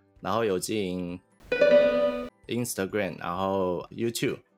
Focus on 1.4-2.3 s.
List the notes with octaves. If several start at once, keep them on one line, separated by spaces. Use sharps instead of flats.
B4
D5
B3